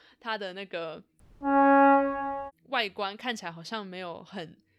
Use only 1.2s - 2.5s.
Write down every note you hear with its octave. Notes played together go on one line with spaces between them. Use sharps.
C#4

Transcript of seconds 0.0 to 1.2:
它的那个